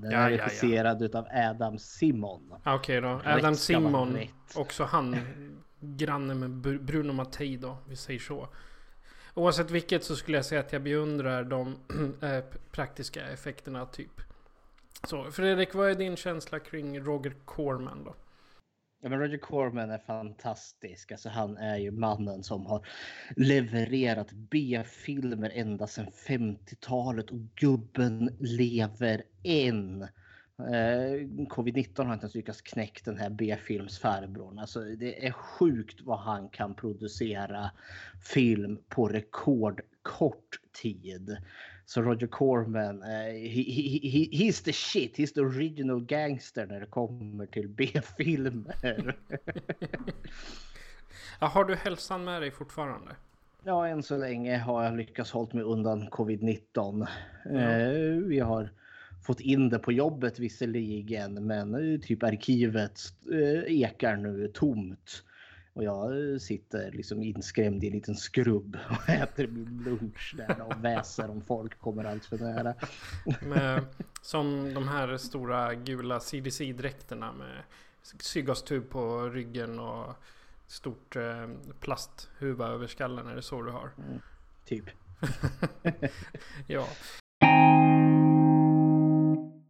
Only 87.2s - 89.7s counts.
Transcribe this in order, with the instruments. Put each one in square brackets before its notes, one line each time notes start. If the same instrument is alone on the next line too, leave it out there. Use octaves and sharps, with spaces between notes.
[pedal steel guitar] D#3 C4 G5 G#5 A#5